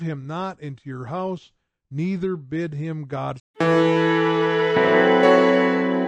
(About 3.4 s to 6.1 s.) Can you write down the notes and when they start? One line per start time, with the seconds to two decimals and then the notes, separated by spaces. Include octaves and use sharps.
3.60 E3 A4 B4
4.76 F#3 C4 E4
5.23 F#4 C#5